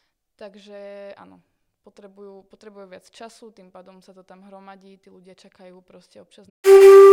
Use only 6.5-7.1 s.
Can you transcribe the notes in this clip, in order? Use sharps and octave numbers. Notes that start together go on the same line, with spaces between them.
G4
G4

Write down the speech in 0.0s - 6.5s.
Takže áno, potrebujú, potrebujú viac času, tým pádom sa to tam hromadí, tí ľudia čakajú proste občas